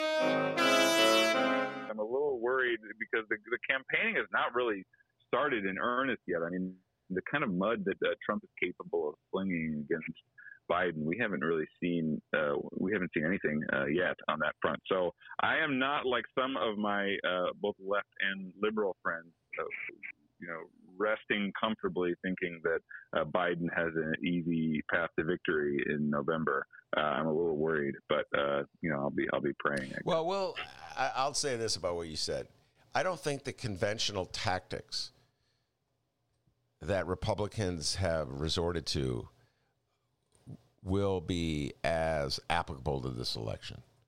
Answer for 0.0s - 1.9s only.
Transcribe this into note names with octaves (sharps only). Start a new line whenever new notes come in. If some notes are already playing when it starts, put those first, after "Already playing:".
Already playing: D#4
G#2 D#3 F#3 C4
C#3 G#3 C4 E4
A2 F#3 A3
C#3 G#3 C4